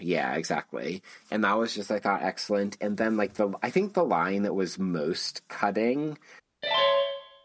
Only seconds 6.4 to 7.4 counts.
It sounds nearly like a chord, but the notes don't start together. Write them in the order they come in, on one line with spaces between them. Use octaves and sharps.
D5 E5 A5 C6 C#5